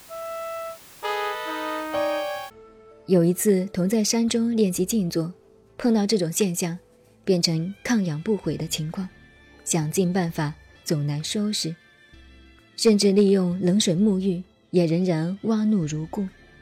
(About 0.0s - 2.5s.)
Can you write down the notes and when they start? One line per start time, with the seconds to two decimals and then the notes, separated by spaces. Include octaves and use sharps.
0.11 E5
1.04 G#4 A4 B4 D#5
1.47 D#4
1.94 C#5 D5 G5 G#5